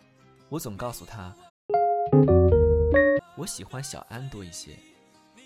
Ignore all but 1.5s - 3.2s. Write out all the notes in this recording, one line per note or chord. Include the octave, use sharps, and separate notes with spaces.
G#4 F5
D3 C4 G#4
F2 F#4 D5
G1 D#2 A#4
D4 C#5 A#6